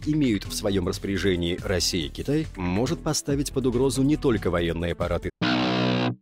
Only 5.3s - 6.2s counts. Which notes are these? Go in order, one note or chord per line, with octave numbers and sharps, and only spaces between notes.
B1